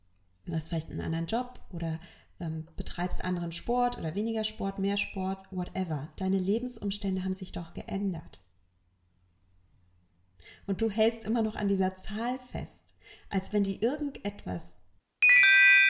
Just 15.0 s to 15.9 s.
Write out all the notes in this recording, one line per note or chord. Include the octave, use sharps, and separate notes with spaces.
D#7
B6
D7
G6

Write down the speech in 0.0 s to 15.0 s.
Du hast vielleicht einen anderen Job oder ähm, betreibst anderen Sport oder weniger Sport, mehr Sport, whatever. Deine Lebensumstände haben sich doch geändert. Und du hältst immer noch an dieser Zahl fest, als wenn die irgendetwas,